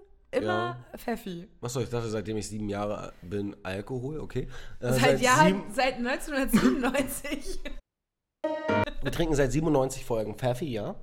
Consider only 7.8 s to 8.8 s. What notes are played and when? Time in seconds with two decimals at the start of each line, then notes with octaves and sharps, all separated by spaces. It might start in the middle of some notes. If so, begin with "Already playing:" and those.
8.44 D#4
8.68 G#2 A#4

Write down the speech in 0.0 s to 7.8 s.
immer Pfeffi. Achso, ich dachte, seitdem ich sieben Jahre bin, Alkohol, okay. Äh, Seit, Jahr, sieben- seit 1997.